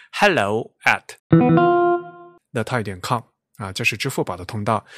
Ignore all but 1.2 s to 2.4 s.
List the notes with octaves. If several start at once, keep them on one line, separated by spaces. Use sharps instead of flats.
E3
B3
E3
F4